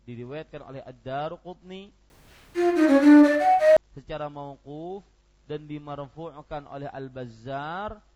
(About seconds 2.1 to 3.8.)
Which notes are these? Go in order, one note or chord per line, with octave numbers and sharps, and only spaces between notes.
F4
D#4
C#4
D4
D5
F#5
D#5